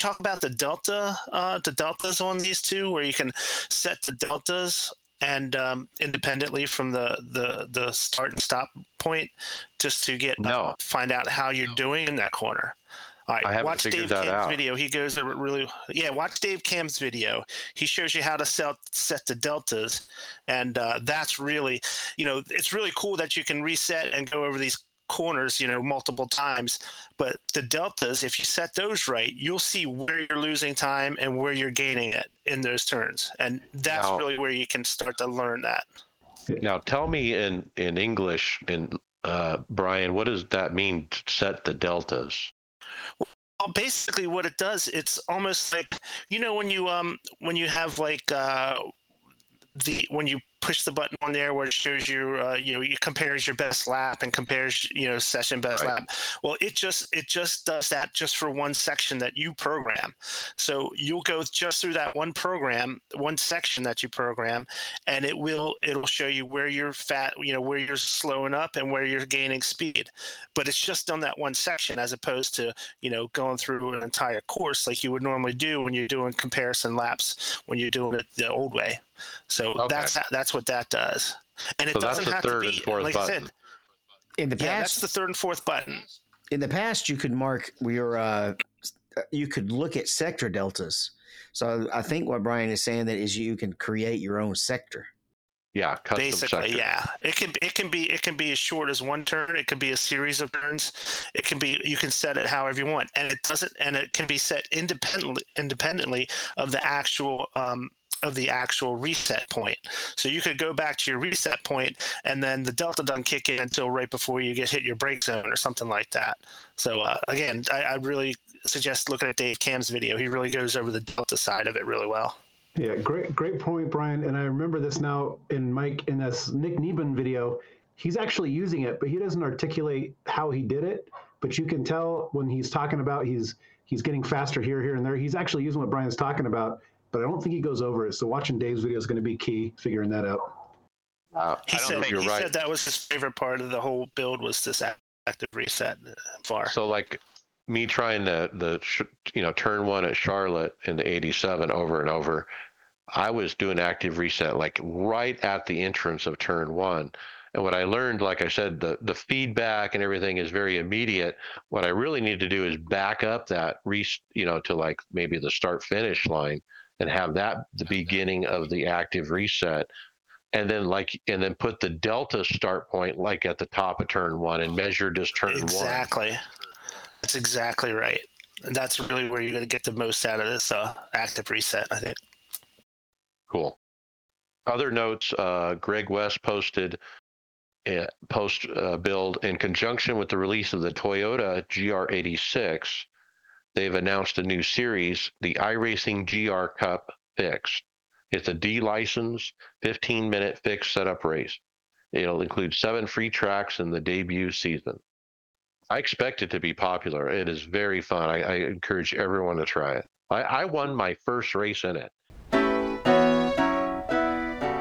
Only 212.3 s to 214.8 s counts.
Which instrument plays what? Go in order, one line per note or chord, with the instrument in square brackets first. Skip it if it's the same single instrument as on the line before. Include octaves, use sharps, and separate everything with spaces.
[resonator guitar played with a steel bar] A3 C#4 E4 G4 [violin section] B4
[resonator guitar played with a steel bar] E3 B3 F#4 [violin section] C#5
[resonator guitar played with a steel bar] F#3 C#4 E4
[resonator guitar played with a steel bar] B3 E4 B4 E5 [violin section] D5
[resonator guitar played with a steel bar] C#3 G3 B3 F#4 A4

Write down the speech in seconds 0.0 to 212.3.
talk about the delta uh, the deltas on these two, where you can set the deltas and um, independently from the, the the start and stop point, just to get no. uh, find out how you're doing in that corner. All right, I watch Dave Cam's out. video. He goes over really, yeah. Watch Dave Cam's video. He shows you how to set set the deltas, and uh, that's really, you know, it's really cool that you can reset and go over these corners, you know, multiple times. But the deltas, if you set those right, you'll see where you're losing time and where you're gaining it in those turns, and that's Now- really where you can start to learn that. Now, tell me in in English, in uh, Brian, what does that mean? To set the deltas. Well, basically, what it does, it's almost like you know when you um when you have like uh the when you push the button on there where it shows you uh, you know it compares your best lap and compares you know session best Right. lap. Well it just it just does that just for one section that you program. So you'll go just through that one program one section that you program and it will it'll show you where you're fat you know where you're slowing up and where you're gaining speed. But it's just on that one section as opposed to you know going through an entire course like you would normally do when you're doing comparison laps when you're doing it the old way so Okay. that's that's what that does and it So doesn't the have third to and be fourth like i said In the yeah past, that's the third and fourth button in the past, you could mark your, uh, you could look at sector deltas. So I think what Brian is saying that is you can create your own sector. Yeah, custom basically sector. yeah it can it can be it can be as short as one turn it can be a series of turns it can be you can set it however you want and it doesn't and it can be set independently independently of the actual um of the actual reset point so you could go back to your reset point and then the delta doesn't kick in until right before you get hit your break zone or something like that so uh, again I, I really suggest looking at dave cam's video he really goes over the delta side of it really well Yeah, great, great point, Brian. And I remember this now in Mike in this Nick Neben video. He's actually using it, but he doesn't articulate how he did it. But you can tell when he's talking about he's he's getting faster here, here, and there. He's actually using what Brian's talking about, but I don't think he goes over it. So watching Dave's video is going to be key, figuring that out. Uh, He I don't said think you're he right. said that was his favorite part of the whole build was this active reset far. So like me trying the the sh- you know turn one at Charlotte in the 87 over and over, I was doing active reset like right at the entrance of turn one. And what I learned, like I said, the the feedback and everything is very immediate. What I really need to do is back up that re you know to like maybe the start finish line and have that the beginning of the active reset. And then like and then put the delta start point like at the top of turn one and measure just turn one. Exactly. That's exactly right. And that's really where you're going to get the most out of this uh, active reset, I think. Cool. Other notes: uh, Greg West posted a post uh, build in conjunction with the release of the Toyota GR86. They've announced a new series, the iRacing GR Cup Fixed. It's a D license, 15 minute fixed setup race. It'll include seven free tracks in the debut season. I expect it to be popular. It is very fun. I, I encourage everyone to try it. I, I won my first race in it.